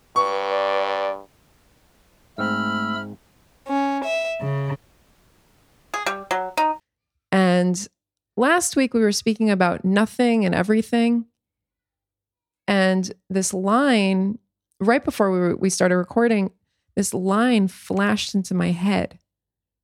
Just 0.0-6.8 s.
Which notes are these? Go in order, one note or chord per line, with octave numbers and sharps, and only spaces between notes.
G2 B4 C#6
D5
D5
G#2 A3 C4 B5 E6 F6
C#4
E5
C#3
G#4
G3
F#3
D#4